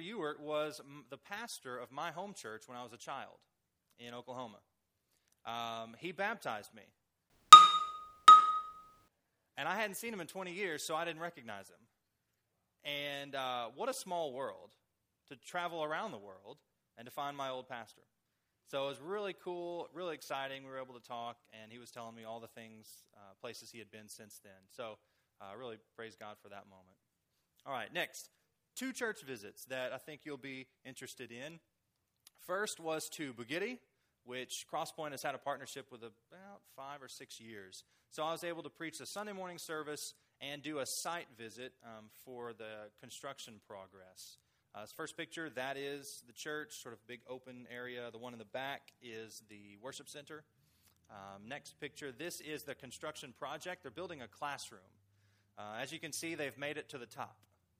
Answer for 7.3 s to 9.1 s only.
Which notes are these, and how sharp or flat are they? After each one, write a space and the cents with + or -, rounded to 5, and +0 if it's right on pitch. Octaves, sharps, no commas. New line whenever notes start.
D#6 +5
D#6 +20